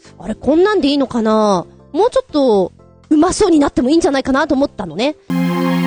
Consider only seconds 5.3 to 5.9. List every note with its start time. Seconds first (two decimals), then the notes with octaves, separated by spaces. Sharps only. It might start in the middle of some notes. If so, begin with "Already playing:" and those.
Already playing: F3 C4 G#5 C6
5.41 A#5 C#6